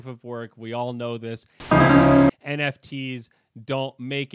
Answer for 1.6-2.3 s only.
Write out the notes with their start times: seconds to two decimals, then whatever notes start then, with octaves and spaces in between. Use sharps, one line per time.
1.71 D2 C#3 F3 D#4
1.80 E4
1.89 C#4 D#4